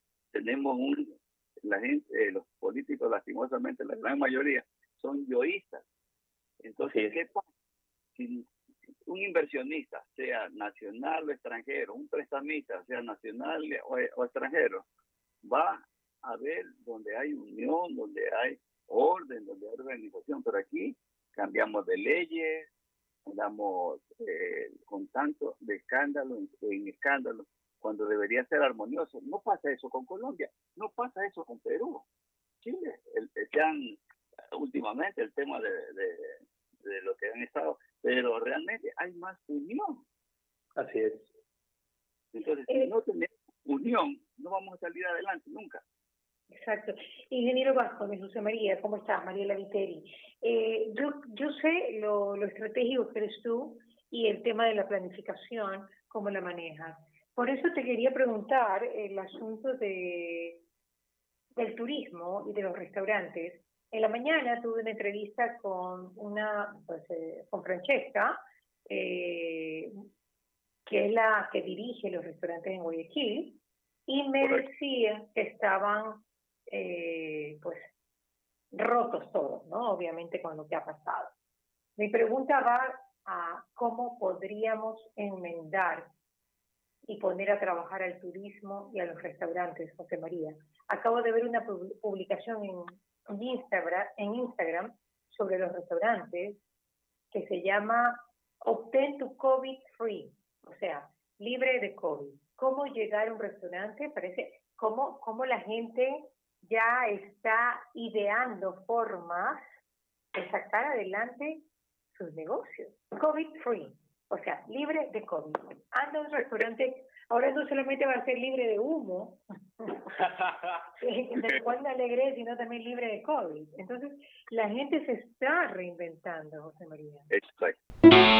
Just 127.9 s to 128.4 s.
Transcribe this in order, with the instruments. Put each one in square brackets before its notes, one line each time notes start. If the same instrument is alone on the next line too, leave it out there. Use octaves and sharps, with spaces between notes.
[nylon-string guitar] E4
[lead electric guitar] A2 [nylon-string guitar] F#4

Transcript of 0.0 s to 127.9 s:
tenemos un la gente, eh, los políticos, lastimosamente, la gran mayoría, son yoístas. Entonces, ¿qué pasa? Si un inversionista, sea nacional o extranjero, un prestamista, sea nacional o, extranjero, va a ver donde hay unión, donde hay orden, donde hay organización, pero aquí cambiamos de leyes, andamos eh, con tanto de escándalo en escándalo, cuando debería ser armonioso. No pasa eso con Colombia, no pasa eso con Perú. Chile, el, el, últimamente el tema de, de, lo que han estado, pero realmente hay más unión. Así es. Entonces, si eh, no tenemos unión, no vamos a salir adelante nunca. Exacto. Ingeniero Vasco, de José María, ¿cómo estás? Mariela Viteri. Eh, yo, yo sé lo, lo estratégico que eres tú y el tema de la planificación, cómo la manejas. Por eso te quería preguntar el asunto de, del turismo y de los restaurantes. En la mañana tuve una entrevista con una, pues, eh, con Francesca, eh, que es la que dirige los restaurantes en Guayaquil, y me decía que estaban, eh, pues, rotos todos, ¿no? Obviamente con lo que ha pasado. Mi pregunta va a cómo podríamos enmendar y poner a trabajar al turismo y a los restaurantes, José María. Acabo de ver una publicación en, Instagram, en Instagram sobre los restaurantes que se llama Obtén tu COVID Free, o sea, libre de COVID. ¿Cómo llegar a un restaurante? Parece cómo, cómo la gente ya está ideando formas de sacar adelante sus negocios. COVID Free. O sea, libre de COVID. Anda a un restaurante, ahora no solamente va a ser libre de humo, de cual me alegré, sino también libre de COVID. Entonces, la gente se está reinventando, José María. Exacto.